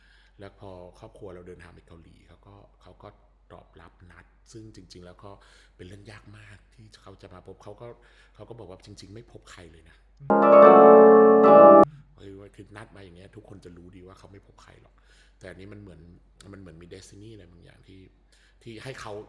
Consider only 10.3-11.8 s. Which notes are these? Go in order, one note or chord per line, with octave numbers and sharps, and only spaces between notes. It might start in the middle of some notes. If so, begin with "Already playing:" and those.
Already playing: C#3 F3 G#3 A#4
D5 E5
C#5 D#5
C#3 F#3 A3 C5 D5
G2 E3 G#3 D5 E5